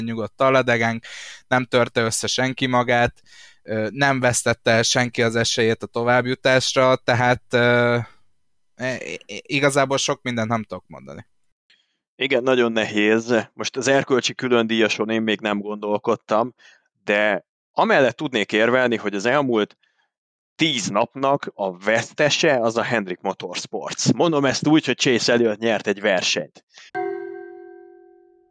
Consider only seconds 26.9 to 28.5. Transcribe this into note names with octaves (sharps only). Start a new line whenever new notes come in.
F4 G4 F#5 G6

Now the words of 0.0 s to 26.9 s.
nyugodt taladegánk, nem törte össze senki magát, nem vesztette senki az esélyét a továbbjutásra, tehát igazából sok mindent nem tudok mondani. Igen, nagyon nehéz. Most az erkölcsi külön díjason én még nem gondolkodtam, de amellett tudnék érvelni, hogy az elmúlt tíz napnak a vesztese az a Hendrik Motorsports. Mondom ezt úgy, hogy Chase Elliott nyert egy versenyt.